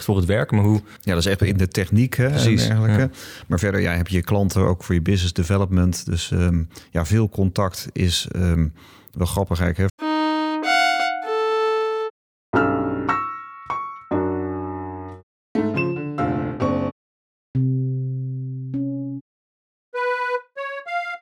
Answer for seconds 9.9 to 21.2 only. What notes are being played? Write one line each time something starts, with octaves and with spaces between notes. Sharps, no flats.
D#4
F5 F#5
A4
B1 G2 C#4 A4 E6 F6
C#6 E6 A#6
C#6
F#2 D4 F#4
G#2 A3
C#3 F3 C6 E7
D3
F1 D2 A#2 F5 E6
F#1 C4 D4 C#6
C3
C#4
B4
C#5
F5